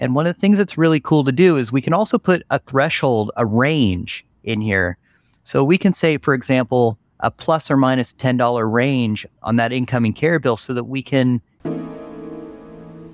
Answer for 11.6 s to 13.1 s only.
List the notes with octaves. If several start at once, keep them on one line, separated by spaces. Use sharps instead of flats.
E3 A3 A#3 C4 C#4 D#4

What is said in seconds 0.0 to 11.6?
And one of the things that's really cool to do is we can also put a threshold, a range in here. So we can say, for example, a plus or minus $10 range on that incoming care bill so that we can